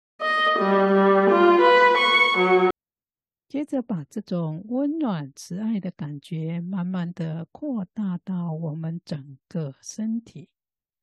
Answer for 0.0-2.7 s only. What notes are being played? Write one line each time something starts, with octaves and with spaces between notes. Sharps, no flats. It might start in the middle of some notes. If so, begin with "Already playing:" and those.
D#5
G3
G3
F4
B4
C#6
F#3